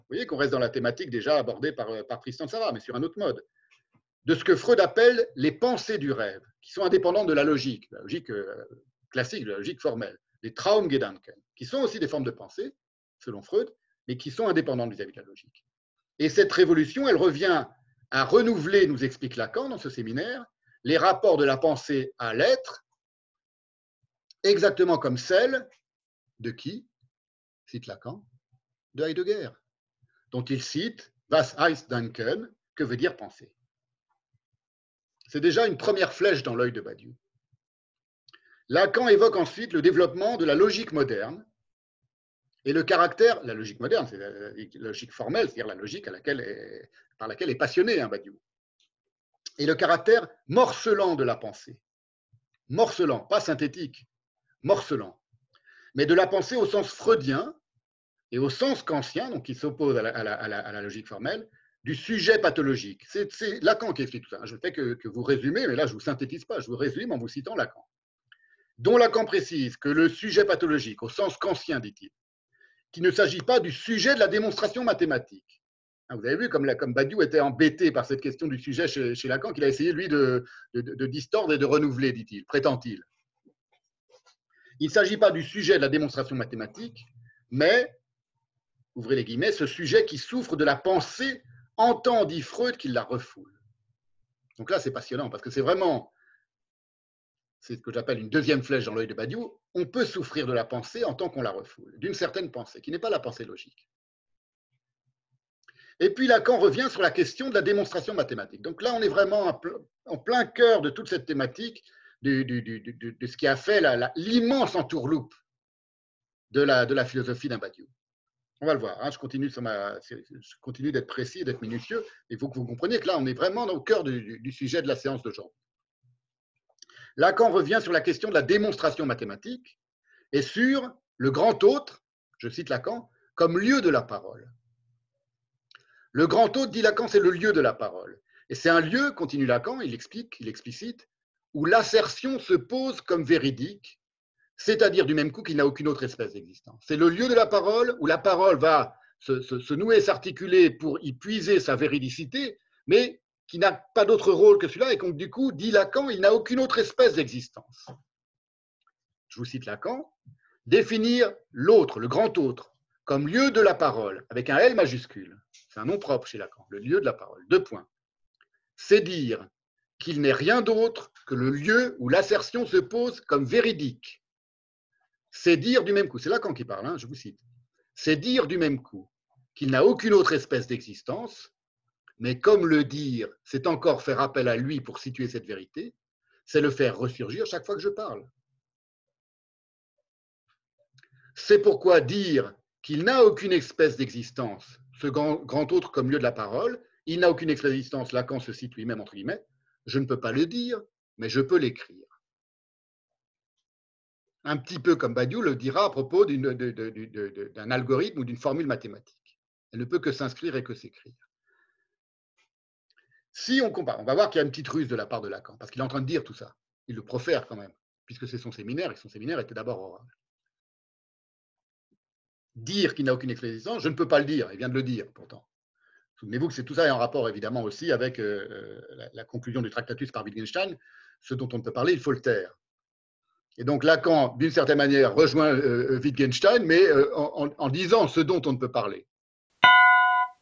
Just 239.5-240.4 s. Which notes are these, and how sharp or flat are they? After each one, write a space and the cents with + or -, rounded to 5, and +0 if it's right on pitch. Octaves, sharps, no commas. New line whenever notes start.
F#5 -25 B5 +35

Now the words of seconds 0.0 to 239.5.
vous voyez qu'on reste dans la thématique déjà abordée par, par Tristan Savard, mais sur un autre mode, de ce que Freud appelle les pensées du rêve, qui sont indépendantes de la logique, la logique euh, classique, la logique formelle, les Traumgedanken, qui sont aussi des formes de pensée, selon Freud, mais qui sont indépendantes vis-à-vis de la logique. Et cette révolution, elle revient à renouveler, nous explique Lacan dans ce séminaire, les rapports de la pensée à l'être, exactement comme celle de qui? Cite Lacan. De Heidegger dont il cite Was heißt denken Que veut dire penser C'est déjà une première flèche dans l'œil de Badiou. Lacan évoque ensuite le développement de la logique moderne et le caractère, la logique moderne, c'est la logique formelle, c'est-à-dire la logique par laquelle est passionné hein, Badiou, et le caractère morcelant de la pensée. Morcelant, pas synthétique, morcelant, mais de la pensée au sens freudien, et au sens kantien, donc qui s'oppose à, la, logique formelle, du sujet pathologique. C'est Lacan qui explique tout ça. Je fais que, vous résumez, mais là, je ne vous synthétise pas, je vous résume en vous citant Lacan. Dont Lacan précise que le sujet pathologique, au sens kantien, dit-il, qu'il ne s'agit pas du sujet de la démonstration mathématique. Hein, vous avez vu comme, comme Badiou était embêté par cette question du sujet chez, Lacan, qu'il a essayé, lui, de distordre et de renouveler, dit-il, prétend-il. Il ne s'agit pas du sujet de la démonstration mathématique, mais ouvrez les guillemets, ce sujet qui souffre de la pensée entend, dit Freud, qu'il la refoule. Donc là, c'est passionnant parce que c'est vraiment, c'est ce que j'appelle une deuxième flèche dans l'œil de Badiou. On peut souffrir de la pensée en tant qu'on la refoule, d'une certaine pensée, qui n'est pas la pensée logique. Et puis Lacan revient sur la question de la démonstration mathématique. Donc là, on est vraiment en plein cœur de toute cette thématique de, ce qui a fait l'immense entourloupe de la, de la philosophie d'un Badiou. On va le voir. Hein. Je continue, d'être précis, d'être minutieux. Il faut que vous compreniez que là, on est vraiment au cœur du, sujet de la séance genre. Lacan revient sur la question de la démonstration mathématique et sur le grand autre, je cite Lacan, comme lieu de la parole. Le grand autre, dit Lacan, c'est le lieu de la parole. Et c'est un lieu, continue Lacan, il explique, il explicite, où l'assertion se pose comme véridique c'est-à-dire du même coup qu'il n'a aucune autre espèce d'existence. C'est le lieu de la parole où la parole va se, nouer, s'articuler pour y puiser sa véridicité, mais qui n'a pas d'autre rôle que celui-là, et donc du coup, dit Lacan, il n'a aucune autre espèce d'existence. Je vous cite Lacan, définir l'autre, le grand autre, comme lieu de la parole, avec un L majuscule, c'est un nom propre chez Lacan, le lieu de la parole, deux points. C'est dire qu'il n'est rien d'autre que le lieu où l'assertion se pose comme véridique. C'est dire du même coup, c'est Lacan qui parle, hein, je vous cite, c'est dire du même coup qu'il n'a aucune autre espèce d'existence, mais comme le dire, c'est encore faire appel à lui pour situer cette vérité, c'est le faire ressurgir chaque fois que je parle. C'est pourquoi dire qu'il n'a aucune espèce d'existence, ce grand, autre comme lieu de la parole, il n'a aucune espèce d'existence, Lacan se cite lui-même entre guillemets, je ne peux pas le dire, mais je peux l'écrire. Un petit peu comme Badiou le dira à propos d'un algorithme ou d'une formule mathématique. Elle ne peut que s'inscrire et que s'écrire. Si on compare, on va voir qu'il y a une petite ruse de la part de Lacan, parce qu'il est en train de dire tout ça. Il le profère quand même, puisque c'est son séminaire, et son séminaire était d'abord oral. Dire qu'il n'a aucune existence, je ne peux pas le dire, il vient de le dire pourtant. Souvenez-vous que c'est tout ça est en rapport évidemment aussi avec euh, euh, la, conclusion du Tractatus par Wittgenstein, ce dont on ne peut parler, il faut le taire. Et donc Lacan, d'une certaine manière, rejoint euh, Wittgenstein, mais en, disant ce dont on ne peut parler,